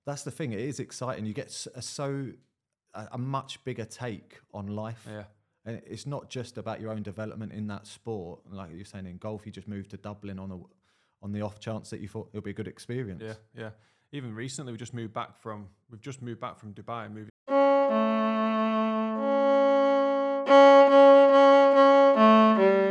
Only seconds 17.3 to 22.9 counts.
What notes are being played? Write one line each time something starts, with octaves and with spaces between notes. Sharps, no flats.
C#4
A3
C#4
C#4
C#4
C#4
C#4
A3
G3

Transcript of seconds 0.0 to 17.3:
That's the thing. It is exciting. You get a so a, a much bigger take on life. Yeah. And it's not just about your own development in that sport. Like you're saying in golf, you just moved to Dublin on a on the off chance that you thought it'll be a good experience. Yeah, yeah. Even recently, we just moved back from we've just moved back from Dubai and moved